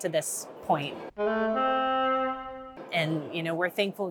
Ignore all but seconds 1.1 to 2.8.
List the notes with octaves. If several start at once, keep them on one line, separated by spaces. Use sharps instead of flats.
G#3
A3
C4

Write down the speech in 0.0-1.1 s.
to this point.